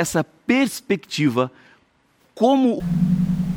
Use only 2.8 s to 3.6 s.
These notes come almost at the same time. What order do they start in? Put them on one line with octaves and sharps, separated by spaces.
F3 D#3 A#3 F#3